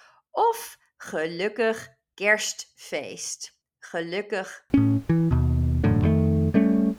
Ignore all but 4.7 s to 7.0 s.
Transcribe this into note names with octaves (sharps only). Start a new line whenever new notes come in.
A2 C#4
E3
D#2 B2
E1 F#2 A2 D3
F2 D#3 G#3 A3
G3 A3 C#4